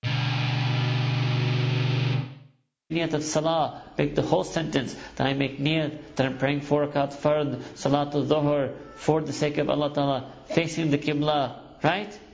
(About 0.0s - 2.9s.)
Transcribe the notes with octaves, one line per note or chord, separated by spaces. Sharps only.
B2 D3